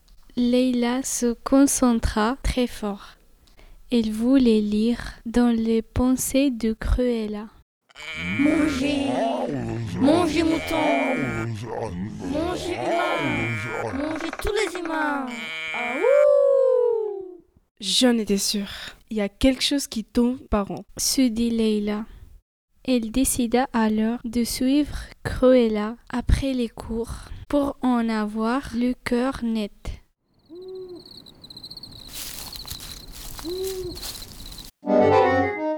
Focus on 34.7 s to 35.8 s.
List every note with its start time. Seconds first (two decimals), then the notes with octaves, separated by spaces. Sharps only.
34.85 G3 G#3 B3 D4
34.99 G2 D3 G4 A4 F#5
35.11 G4 A4 B4 C5 G5 A5
35.23 F#2 C4 F#4 F#5
35.41 G#4
35.55 D#4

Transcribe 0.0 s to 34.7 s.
Leila se concentra très fort. Elle voulait lire dans les pensées de Cruella. Mangez Mangez mouton Mangez humain Mangez tous les humains J'en étais sûre. Il y a quelque chose qui tombe par an. se dit Leila. Elle décida alors de suivre Cruella après les cours pour en avoir le cœur net.